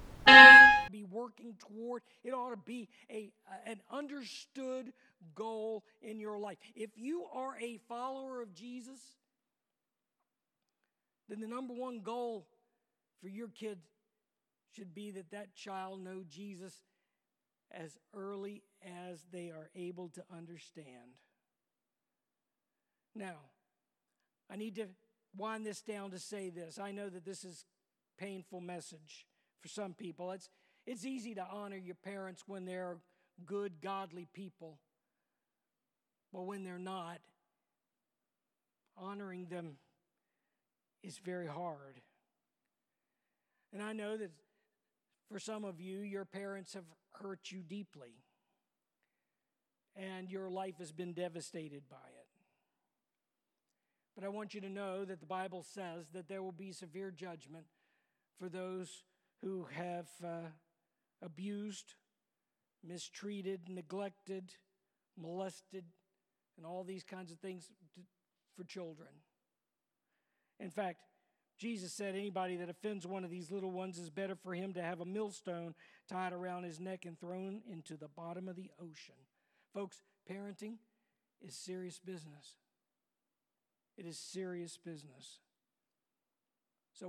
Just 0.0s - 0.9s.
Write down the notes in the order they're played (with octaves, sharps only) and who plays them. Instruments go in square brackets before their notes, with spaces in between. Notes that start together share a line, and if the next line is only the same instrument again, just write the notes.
[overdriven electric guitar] C4 [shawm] G#5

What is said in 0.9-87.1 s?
be working toward. It ought to be a, an understood goal in your life. If you are a follower of Jesus, then the number one goal for your kid should be that that child know Jesus as early as they are able to understand. Now, I need to wind this down to say this. I know that this is painful message for some people. It's it's easy to honor your parents when they're good, godly people. But when they're not, honoring them is very hard. And I know that for some of you, your parents have hurt you deeply, and your life has been devastated by it. But I want you to know that the Bible says that there will be severe judgment for those who have uh, abused, mistreated, neglected, molested, and all these kinds of things for children. In fact, Jesus said anybody that offends one of these little ones is better for him to have a millstone tied around his neck and thrown into the bottom of the ocean. Folks, parenting is serious business. It is serious business. So,